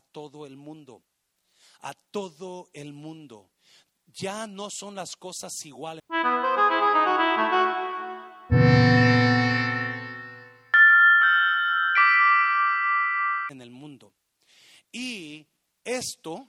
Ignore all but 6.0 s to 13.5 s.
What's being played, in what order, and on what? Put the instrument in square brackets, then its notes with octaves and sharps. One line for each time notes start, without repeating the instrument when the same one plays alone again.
[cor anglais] E4
B3
C5
G#4
E4
G#4
D#4
F#4
E4
A3
F#4
[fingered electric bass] A#2 C#3 E3 [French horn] B3 [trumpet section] C4 F#4 A4
[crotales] F6 [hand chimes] A6
[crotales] E6 G6
D6 B6 D7